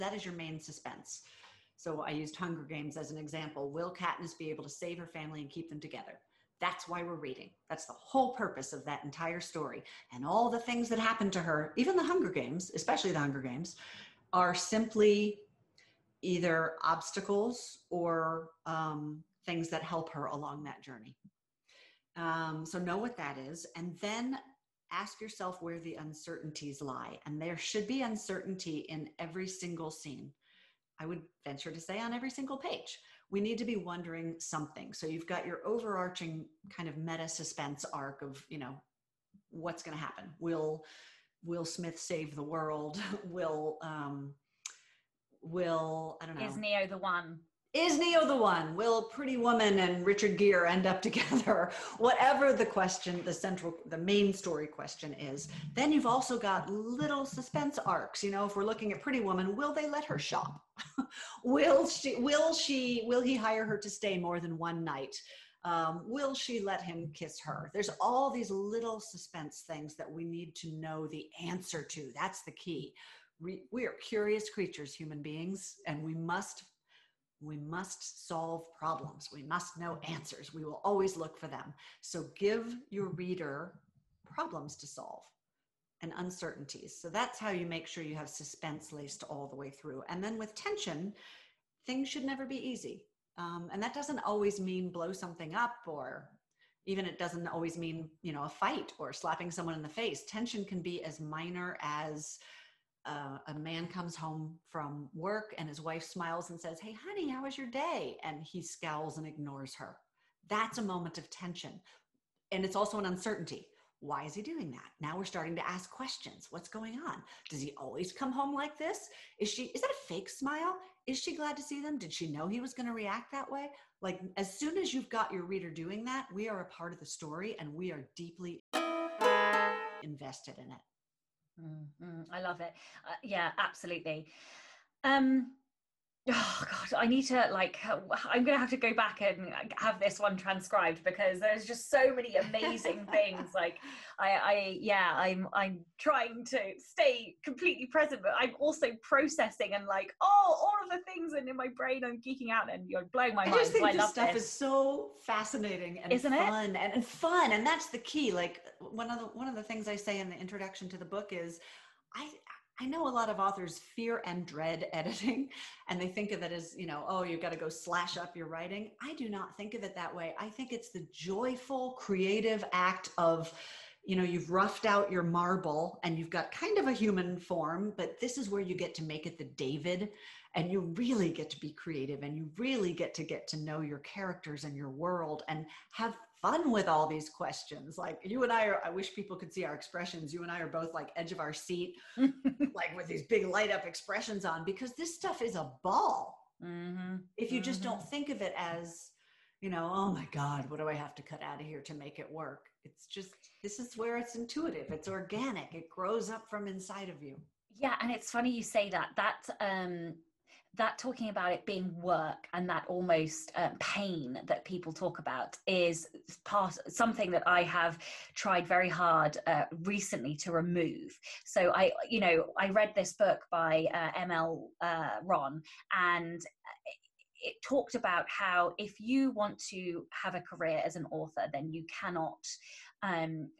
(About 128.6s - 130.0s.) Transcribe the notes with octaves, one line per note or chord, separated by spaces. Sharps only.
E4 F4 D#5
G#3 A4 B4
A4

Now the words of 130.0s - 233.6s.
invested in it. Mm-hmm. I love it. Uh, yeah, absolutely. Um, oh god i need to like i'm gonna have to go back and have this one transcribed because there's just so many amazing things like i i yeah i'm i'm trying to stay completely present but i'm also processing and like oh all of the things and in my brain i'm geeking out and you're blowing my mind i just think so this stuff this. is so fascinating and Isn't fun and, and fun and that's the key like one of the one of the things i say in the introduction to the book is i I know a lot of authors fear and dread editing, and they think of it as, you know, oh, you've got to go slash up your writing. I do not think of it that way. I think it's the joyful, creative act of, you know, you've roughed out your marble and you've got kind of a human form, but this is where you get to make it the David and you really get to be creative and you really get to get to know your characters and your world and have fun with all these questions. Like you and i are i wish people could see our expressions. You and i are both like edge of our seat like with these big light up expressions on because this stuff is a ball. Mm-hmm. if you mm-hmm. just don't mm-hmm. think of it as you know oh my god what do i have to cut out of here to make it work? It's just this is where it's intuitive. It's organic. It grows up from inside of you. Yeah and it's funny you say that. That um that talking about it being work and that almost uh, pain that people talk about is part something that I have tried very hard uh, recently to remove. So I, you know, I read this book by uh, ML uh, Ronn and it talked about how if you want to have a career as an author, then you cannot um,